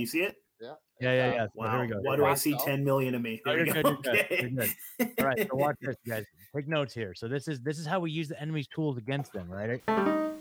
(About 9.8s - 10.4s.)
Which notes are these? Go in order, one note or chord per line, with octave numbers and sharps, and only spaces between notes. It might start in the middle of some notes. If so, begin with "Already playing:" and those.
A3
G3
D#4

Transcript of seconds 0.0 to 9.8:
Do you see it? Yeah. yeah, yeah, Uh, yeah. So Wow. here we go. Why do I see out. 10 million of me? Oh, There you're we good, go. you're good, Okay. you're good. All right, so watch this, you guys. Take notes here. So this is this is how we use the enemy's tools against them, right?